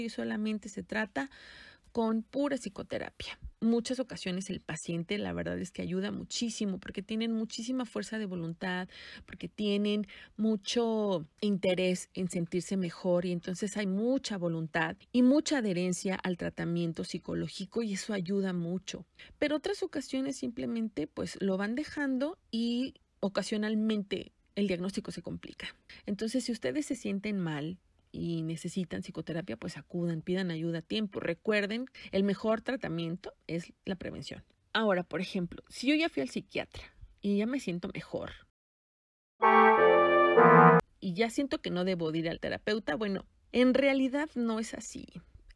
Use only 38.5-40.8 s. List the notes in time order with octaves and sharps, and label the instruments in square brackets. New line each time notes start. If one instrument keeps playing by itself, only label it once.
[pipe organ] A3 G4 C#6 [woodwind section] A4 G#5 A#5
[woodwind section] F2 [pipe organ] D5
[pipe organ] E3 F3 B3 [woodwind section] A#3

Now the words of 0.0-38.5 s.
y solamente se trata con pura psicoterapia. Muchas ocasiones el paciente la verdad es que ayuda muchísimo porque tienen muchísima fuerza de voluntad, porque tienen mucho interés en sentirse mejor y entonces hay mucha voluntad y mucha adherencia al tratamiento psicológico y eso ayuda mucho. Pero otras ocasiones simplemente pues lo van dejando y ocasionalmente el diagnóstico se complica. Entonces si ustedes se sienten mal, y necesitan psicoterapia, pues acudan, pidan ayuda a tiempo. Recuerden, el mejor tratamiento es la prevención. Ahora, por ejemplo, si yo ya fui al psiquiatra y ya me siento mejor